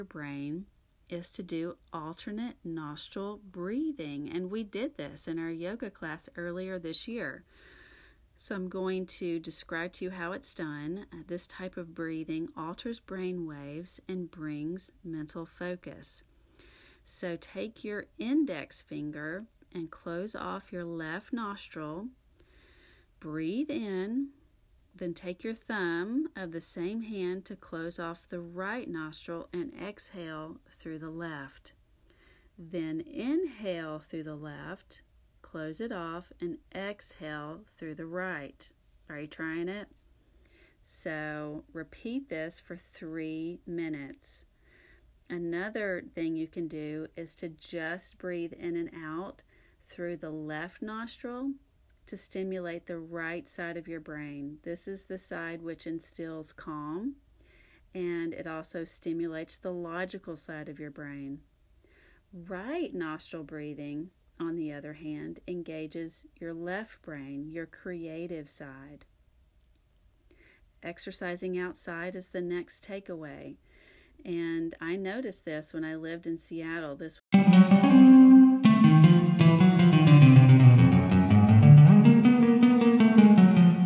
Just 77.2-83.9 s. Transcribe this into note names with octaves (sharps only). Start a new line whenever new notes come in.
G3
F3
F#3
G3
C#4
C4
A3
D#3
F3
E3
F#3
F3
D#3
D3
C3
C3
C3
C3
B2
F2
F#2
F#2
G#2
A2
D3
D3
G#3
A#3
B3
A#3
B3
A#3
A3
G#3
F#3
F3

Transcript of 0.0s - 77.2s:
brain is to do alternate nostril breathing. And we did this in our yoga class earlier this year. So, I'm going to describe to you how it's done. Uh, this type of breathing alters brain waves and brings mental focus. So, take your index finger and close off your left nostril. Breathe in Then take your thumb of the same hand to close off the right nostril and exhale through the left. Then inhale through the left, close it off, and exhale through the right. Are you trying it? So repeat this for three minutes. Another thing you can do is to just breathe in and out through the left nostril to stimulate the right side of your brain. This is the side which instills calm and it also stimulates the logical side of your brain. Right nostril breathing, on the other hand, engages your left brain, your creative side. Exercising outside is the next takeaway. And I noticed this when I lived in Seattle. This